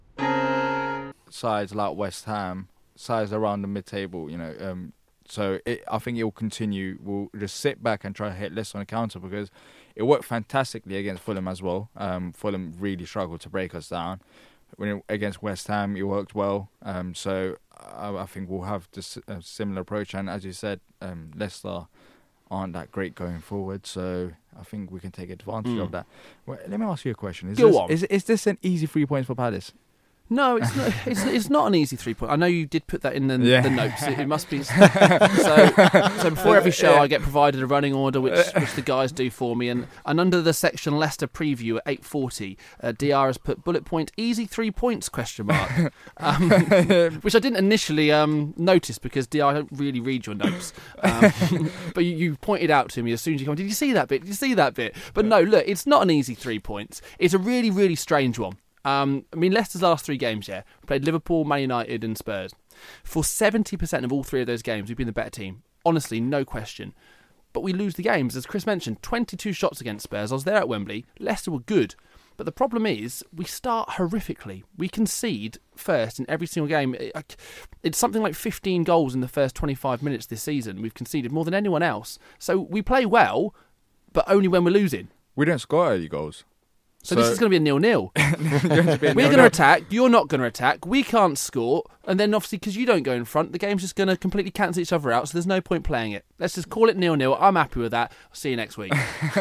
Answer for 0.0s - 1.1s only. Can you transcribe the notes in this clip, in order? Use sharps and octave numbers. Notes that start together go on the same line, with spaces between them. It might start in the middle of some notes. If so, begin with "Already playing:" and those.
C#3 C4 G#4 A#4 A5 A#6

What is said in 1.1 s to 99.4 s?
sides like West Ham, sides around the mid-table. You know, um, so it, I think it will continue. We'll just sit back and try to hit less on the counter because it worked fantastically against Fulham as well. Um, Fulham really struggled to break us down. When it, against West Ham, it worked well. Um, so I, I think we'll have this a similar approach. And as you said, um, Leicester aren't that great going forward. So I think we can take advantage Mm. of that. Well, let me ask you a question. Is Go this, on. Is, is this an easy three points for Palace? No, it's not. It's, it's not an easy three point. I know you did put that in the, Yeah. the notes. It, it must be. So, so before every show, I get provided a running order, which which the guys do for me. And and under the section Leicester preview at eight forty, uh, Dr has put bullet point easy three points question mark, um, which I didn't initially um, notice because Dr I don't really read your notes. Um, but you, you pointed out to me as soon as you come. Did you see that bit? Did you see that bit? But no, look, it's not an easy three points. It's a really really strange one. Um, I mean, Leicester's last three games, yeah, played Liverpool, Man United, and Spurs. For 70% of all three of those games, we've been the better team. Honestly, no question. But we lose the games. As Chris mentioned, 22 shots against Spurs. I was there at Wembley. Leicester were good. But the problem is, we start horrifically. We concede first in every single game. It's something like 15 goals in the first 25 minutes this season. We've conceded more than anyone else. So we play well, but only when we're losing. We don't score early goals. So, this is going to be a nil-nil. We're going to attack. You're not going to attack. We can't score, and then obviously because you don't go in front, the game's just going to completely cancel each other out. So there's no point playing it. Let's just call it nil-nil. I'm happy with that. I'll see you next week.